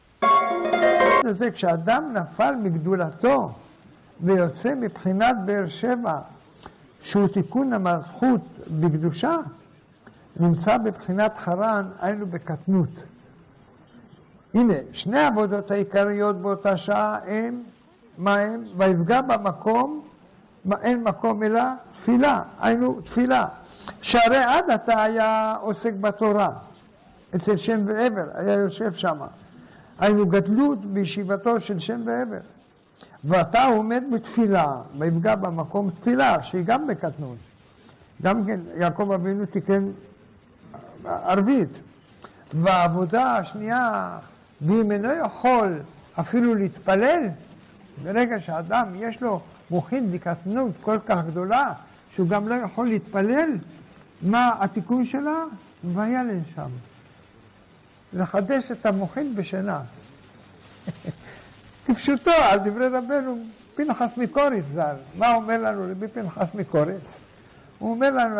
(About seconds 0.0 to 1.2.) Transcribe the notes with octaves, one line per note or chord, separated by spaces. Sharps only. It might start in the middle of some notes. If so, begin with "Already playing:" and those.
A#4 C#5 F5
F4
D#5
F5
F4 C5 D#5
C5
A#4 C#5